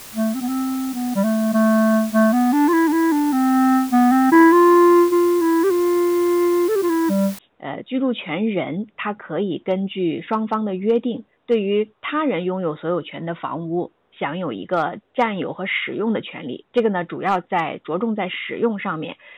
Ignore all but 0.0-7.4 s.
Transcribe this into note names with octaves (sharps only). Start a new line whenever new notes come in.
A3
C4
B3
C4
B3
G3
A3
A3
A3
B3
D4
F4
E4
D4
E4
D4
C4
B3
C4
E4
F4
F4
E4
G4
F4
A4
G4
F4
E4
G3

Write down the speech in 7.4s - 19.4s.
呃，居住权人他可以根据双方的约定，对于他人拥有所有权的房屋享有一个占有和使用的权利。这个呢，主要在着重在使用上面。